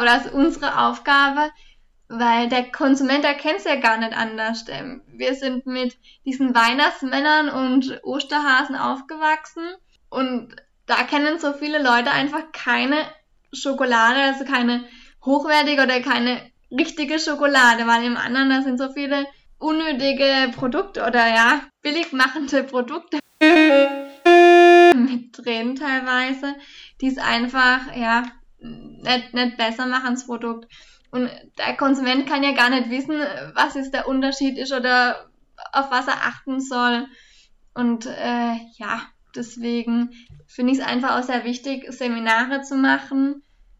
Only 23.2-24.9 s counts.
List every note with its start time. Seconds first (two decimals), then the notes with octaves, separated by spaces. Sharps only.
23.42 D#4
23.51 F4
23.56 D#4
23.70 C#4
24.26 F4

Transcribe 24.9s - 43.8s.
mit drin teilweise, die es einfach, ja, nicht, nicht besser machen, das Produkt. Und der Konsument kann ja gar nicht wissen, was ist der Unterschied ist oder auf was er achten soll. Und äh, ja, deswegen finde ich es einfach auch sehr wichtig, Seminare zu machen,